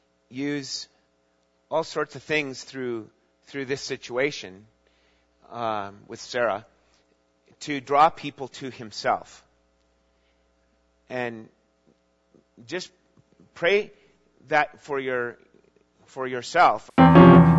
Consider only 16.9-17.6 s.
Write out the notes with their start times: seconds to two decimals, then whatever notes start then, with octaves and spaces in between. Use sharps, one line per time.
16.98 E2 C4
17.15 C3 F3 C#4
17.33 E2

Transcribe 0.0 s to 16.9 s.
use all sorts of things through through this situation um, with Sarah to draw people to Himself, and just pray that for your for yourself.